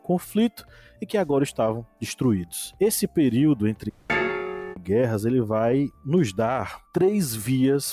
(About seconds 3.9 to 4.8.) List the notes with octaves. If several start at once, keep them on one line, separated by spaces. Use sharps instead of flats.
F#3 G#4 F5 A5 A6 C#7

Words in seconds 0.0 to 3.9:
conflito e que agora estavam destruídos. Esse período entre